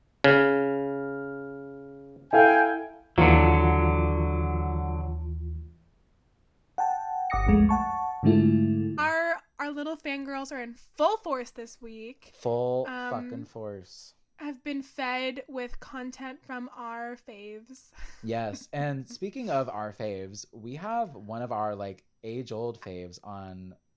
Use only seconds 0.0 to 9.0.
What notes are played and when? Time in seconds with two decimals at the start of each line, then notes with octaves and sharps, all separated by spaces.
0.24 C#3 F6
2.33 E4 A4 F5 G5 G#5
3.18 D#2 D3 E3 F#3 F4
6.78 F#5 G5 A5
7.30 G1 F#5 D6 D#6 A#6 C#7
7.47 B1 F2 G#3 A3
7.69 F#5 A5 C#6
8.23 G#2 D3 G#3 A3 E4 F4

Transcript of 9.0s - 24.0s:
Our our little fangirls are in full force this week. Full um, fucking force. Have been fed with content from our faves. Yes. And speaking of our faves, we have one of our like age old faves on